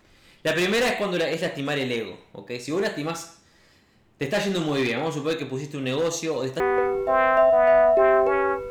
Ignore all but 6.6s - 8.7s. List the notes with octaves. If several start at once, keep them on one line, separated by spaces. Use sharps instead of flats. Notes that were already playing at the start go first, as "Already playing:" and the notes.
Already playing: B3 G4
B4
C4 E5
E5
B3
E5
C4 G4
C#4 B4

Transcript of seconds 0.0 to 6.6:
La primera es cuando es lastimar el ego, ¿ok? Si vos lastimás, te está yendo muy bien, vamos a suponer que pusiste un negocio, o te está